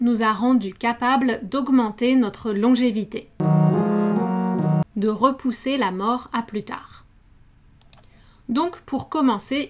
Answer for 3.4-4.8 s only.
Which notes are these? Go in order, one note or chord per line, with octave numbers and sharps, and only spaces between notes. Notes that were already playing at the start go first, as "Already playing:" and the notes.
Already playing: D#3 F#3
F3 G#3
F#3 A#3
D#3 F#3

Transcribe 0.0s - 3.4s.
nous a rendus capables d'augmenter notre longévité,